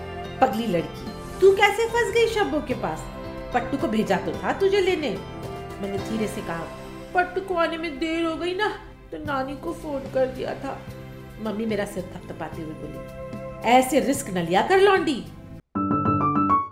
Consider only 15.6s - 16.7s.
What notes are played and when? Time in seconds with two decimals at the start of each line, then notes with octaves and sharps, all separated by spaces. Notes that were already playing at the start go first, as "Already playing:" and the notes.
15.75 G2 E6
15.91 G1 E6
16.05 G1 E6
16.20 D3 D6
16.35 G2 E6
16.50 C#6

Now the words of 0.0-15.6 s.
पगली लड़की, तू कैसे फंस गई शब्बों के पास? पट्टू को भेजा तो था तुझे लेने? मैंने धीरे से कहा, पट्टू को आने में देर हो गई ना तो नानी को फ़ोन कर दिया था। मम्मी मेरा सिर थपथपाते हुए बोली, ऐसे रिस्क न लिया कर, लौंडी।